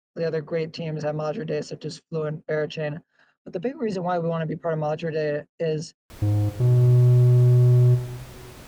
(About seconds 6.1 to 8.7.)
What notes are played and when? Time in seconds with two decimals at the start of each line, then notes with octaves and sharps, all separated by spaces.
6.22 G#2
6.60 B2